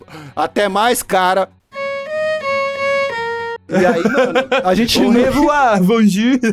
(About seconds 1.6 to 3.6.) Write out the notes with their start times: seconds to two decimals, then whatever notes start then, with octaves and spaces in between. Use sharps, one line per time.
1.74 C#5
2.10 D#5
2.45 C#5
2.79 C#5
3.14 A#4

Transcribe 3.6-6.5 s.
E aí, mano, a gente Au revoir, bonjour.